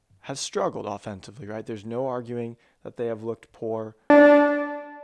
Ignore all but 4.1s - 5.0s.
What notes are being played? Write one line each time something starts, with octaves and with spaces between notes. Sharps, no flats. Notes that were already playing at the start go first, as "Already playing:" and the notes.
Already playing: D4